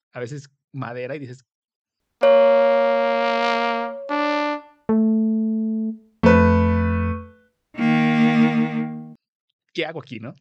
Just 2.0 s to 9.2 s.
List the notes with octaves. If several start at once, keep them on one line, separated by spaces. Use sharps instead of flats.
A#3 C#5
D4
A3
F2 A3 B4
D#3 A#3